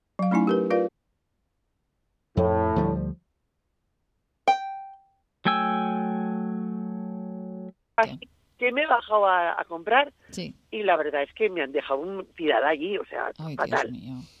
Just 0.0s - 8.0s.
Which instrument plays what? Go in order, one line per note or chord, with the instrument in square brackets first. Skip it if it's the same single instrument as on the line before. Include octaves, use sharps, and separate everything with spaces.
[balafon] F#3 F5
A3 C#4 D#4 E4 G#5
G4 A#4 B4
F4 A#4 B4 D5 F5
[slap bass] F2 [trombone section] A2
[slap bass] D2 F3 G3
[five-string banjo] G5
[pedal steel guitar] F#3 A3 G5 G#5 E6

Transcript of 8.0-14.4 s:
Así que me he bajado a, a comprar Sí. y la verdad es que me han dejado un tirada allí, o sea, Ay, fatal. Dios mío.